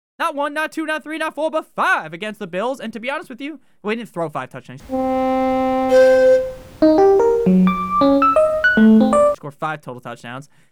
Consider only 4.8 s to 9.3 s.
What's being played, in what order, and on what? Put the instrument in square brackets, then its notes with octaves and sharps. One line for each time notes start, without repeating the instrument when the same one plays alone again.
[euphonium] C4
[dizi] C5
[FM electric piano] D#4
G4
A#4
F#3
D6
C#4
E6
D#5
F#6
A3
C4
D5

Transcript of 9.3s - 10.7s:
He scored five total touchdowns.